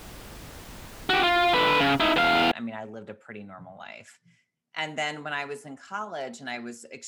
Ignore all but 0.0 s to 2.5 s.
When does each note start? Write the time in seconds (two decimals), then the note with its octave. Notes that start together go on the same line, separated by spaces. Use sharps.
1.10 F#4 G4
1.23 F4
1.53 D3 B4
1.80 C#3
2.00 D#4 E4
2.16 E2 F5